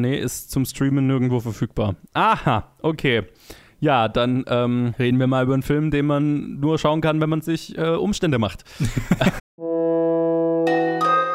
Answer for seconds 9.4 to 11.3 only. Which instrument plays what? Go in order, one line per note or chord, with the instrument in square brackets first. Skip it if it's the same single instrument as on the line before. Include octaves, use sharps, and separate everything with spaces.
[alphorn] E3
[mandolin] F#4
C5 D#6